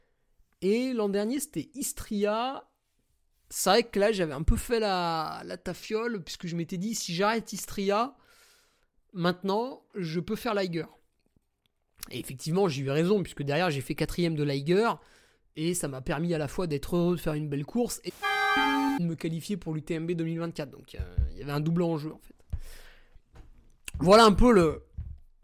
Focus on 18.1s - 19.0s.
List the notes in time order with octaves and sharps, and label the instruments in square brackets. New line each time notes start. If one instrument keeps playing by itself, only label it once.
[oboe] G#4 [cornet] G5 [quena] D6
[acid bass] C#4 [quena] A5